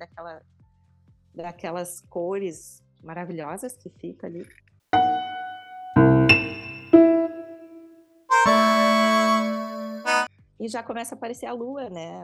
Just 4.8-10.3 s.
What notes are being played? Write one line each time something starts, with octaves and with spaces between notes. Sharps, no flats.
F#5
C2
E7
E4
A#4 C5
A3 E4 D5 C#6
B3 D#4